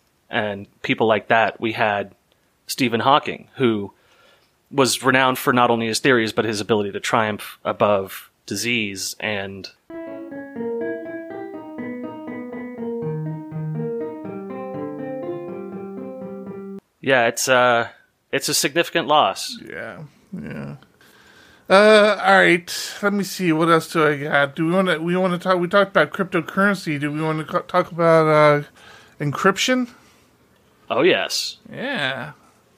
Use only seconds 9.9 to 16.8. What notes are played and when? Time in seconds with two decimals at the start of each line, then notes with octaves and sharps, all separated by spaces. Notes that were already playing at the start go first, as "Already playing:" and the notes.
Already playing: E4
10.07 C#4
10.31 C#4
10.56 A#3
10.81 E4
11.05 E4
11.30 G4
11.54 D#4
11.78 B3
12.03 D#4
12.27 B3
12.53 B3
12.78 A#3
13.02 D#3
13.26 D#4
13.51 D#3
13.75 A#3
14.01 D#4
14.25 G3
14.50 C4
14.74 D3
14.99 C4
15.23 F4
15.48 G3
15.72 G3
15.97 C4
16.21 G3
16.46 G3